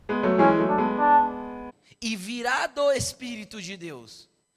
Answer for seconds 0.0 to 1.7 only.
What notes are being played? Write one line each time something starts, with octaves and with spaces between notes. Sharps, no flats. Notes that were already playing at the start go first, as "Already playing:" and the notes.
G#3 B3
F#3 A3
E3 G#3 C#4
F#3 A3
D4
G#3 B3
D4